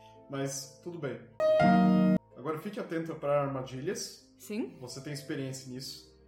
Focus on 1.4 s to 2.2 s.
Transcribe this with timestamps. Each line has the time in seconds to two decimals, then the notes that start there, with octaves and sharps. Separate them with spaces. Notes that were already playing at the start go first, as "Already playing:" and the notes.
Already playing: D#5
1.60 D#3 F#3 A#3 D#4 F5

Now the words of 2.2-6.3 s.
Agora fique atento para armadilhas. Sim? Você tem experiência nisso.